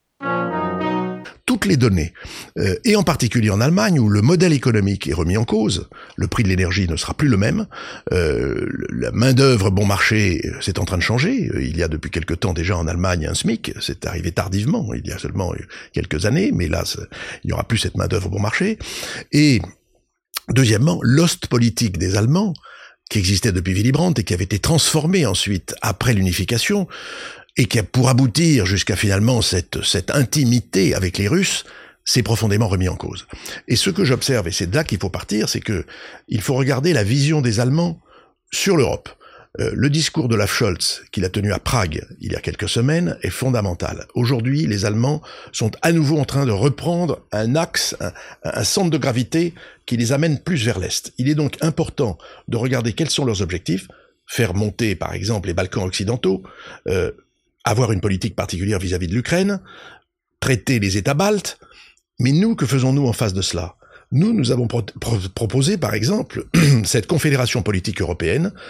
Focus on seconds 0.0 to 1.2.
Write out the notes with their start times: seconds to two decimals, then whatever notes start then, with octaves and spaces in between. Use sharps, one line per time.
0.21 A#2 F3 C#4
0.49 F#2 F3 D#4
0.77 B2 F#3 D#4